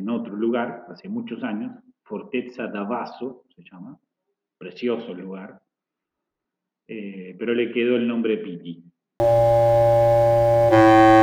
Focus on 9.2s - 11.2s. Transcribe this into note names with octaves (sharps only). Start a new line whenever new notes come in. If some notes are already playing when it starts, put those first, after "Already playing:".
Already playing: A#2
A2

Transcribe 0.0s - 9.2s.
en otro lugar, hace muchos años, Fortezza da Vaso se llama, precioso lugar, eh, pero le quedó el nombre Pitti.